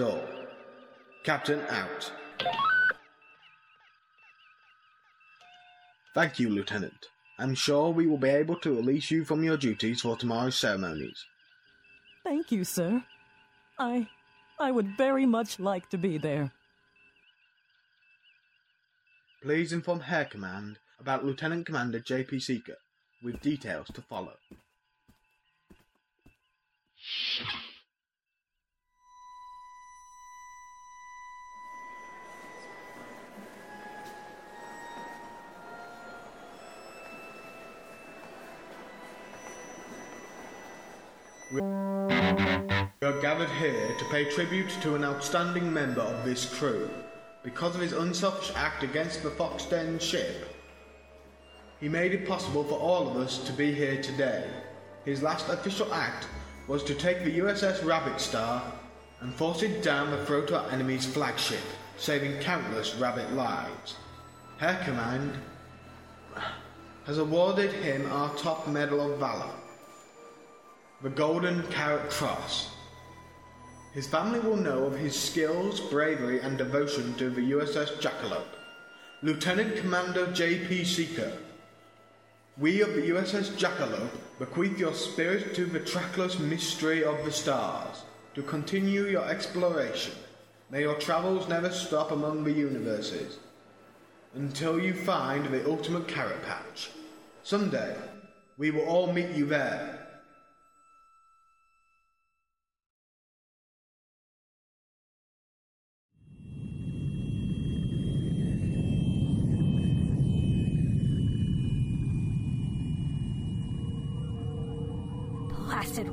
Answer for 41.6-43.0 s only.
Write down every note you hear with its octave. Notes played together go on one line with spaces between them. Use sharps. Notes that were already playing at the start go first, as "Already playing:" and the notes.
Already playing: G3
E2
F#2
G2
F#2
G2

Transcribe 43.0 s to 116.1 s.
are gathered here to pay tribute to an outstanding member of this crew. Because of his unselfish act against the Foxden ship, he made it possible for all of us to be here today. His last official act was to take the USS Rabbit Star and force it down the throat of our enemy's flagship, saving countless rabbit lives. Her command has awarded him our top medal of valor, the Golden Carrot Cross. His family will know of his skills, bravery, and devotion to the USS Jackalope. Lieutenant Commander J.P. Seeker, we of the USS Jackalope bequeath your spirit to the trackless mystery of the stars. To continue your exploration, may your travels never stop among the universes until you find the ultimate carrot patch. Someday, we will all meet you there. Blasted